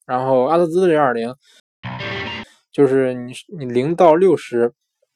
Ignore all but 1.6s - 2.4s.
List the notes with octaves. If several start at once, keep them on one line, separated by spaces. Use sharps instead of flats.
B1
A2 G3
F2 G3
A2 A#5